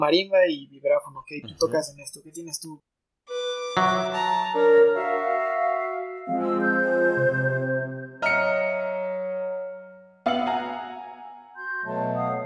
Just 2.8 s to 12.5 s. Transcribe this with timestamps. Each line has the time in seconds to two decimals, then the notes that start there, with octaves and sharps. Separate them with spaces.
3.30 B4 D6
3.77 F#3 E5
4.13 A5 A#5
4.54 D4 A#4 C#5
4.96 F#4 E5 F5
6.27 F3 G#3 C4 F5
6.40 E6
6.60 C5 G6
7.17 C3
8.22 F#3 D#5 E5 A#5 F6 C#7
10.26 B3 F5 E6 C#7 F#7
10.46 F#5 G#5 A#5
11.57 F#4 C6 G6
11.84 B2 F#3 A3 A5
12.16 F5 F#5 D#6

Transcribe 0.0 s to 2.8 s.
Marimba y vibráfono, ok, tú tocas en esto, ¿qué tienes tú?